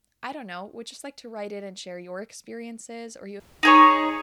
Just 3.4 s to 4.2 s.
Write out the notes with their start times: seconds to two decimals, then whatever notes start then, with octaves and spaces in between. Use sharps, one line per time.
3.63 D#4 G#4 C#5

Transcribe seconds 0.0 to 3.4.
I don't know, would just like to write in and share your experiences, or you